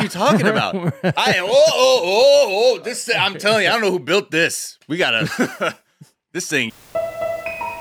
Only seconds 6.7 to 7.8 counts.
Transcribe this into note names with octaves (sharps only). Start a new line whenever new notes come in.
E5
E5
D#7
A#5